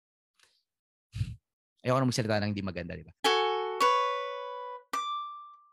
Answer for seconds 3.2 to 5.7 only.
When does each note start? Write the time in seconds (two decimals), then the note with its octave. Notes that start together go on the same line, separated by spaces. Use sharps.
3.24 F#4 A4 G#5
3.80 B4 C#5
4.93 D6